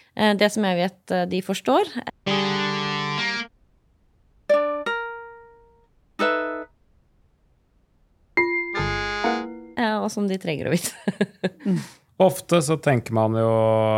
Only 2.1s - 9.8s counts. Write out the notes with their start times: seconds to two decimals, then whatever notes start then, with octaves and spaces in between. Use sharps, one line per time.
2.27 D3 G3 G#4
3.17 A#3
4.49 D4 D5
4.86 A#4
6.19 D#4 A4 B4 E5
8.37 F4 C7
8.75 G1 G#3 A4 A6
9.24 A#3 E4 B4 F#5